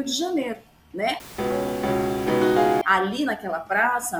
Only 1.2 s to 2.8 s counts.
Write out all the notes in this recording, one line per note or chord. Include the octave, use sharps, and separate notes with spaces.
C#2 B2 B3
C#4
B3
C#2 B2 C#4
C#2 B2 B3 D#4
D#4 F#4
F4 G#4